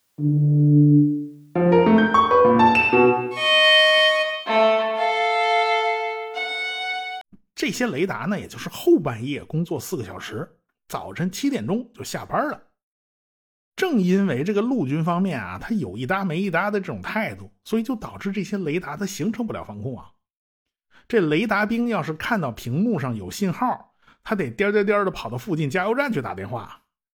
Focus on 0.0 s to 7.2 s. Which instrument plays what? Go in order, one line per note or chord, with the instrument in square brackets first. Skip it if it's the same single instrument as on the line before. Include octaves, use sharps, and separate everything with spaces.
[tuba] D3
[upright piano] F3
A#4
A3
G6
C#6
B4
A#2
A5
E7
B2
[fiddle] D#5 C#6
[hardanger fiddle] A3
A4 F5
F#5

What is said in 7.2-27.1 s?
这些雷达呢，也就是后半夜工作四个小时，早晨七点钟就下班了。正因为这个陆军方面啊，他有一搭没一搭的这种态度，所以就导致这些雷达它形成不了防控啊。这雷达兵要是看到屏幕上有信号，他得颠颠颠的跑到附近加油站去打电话，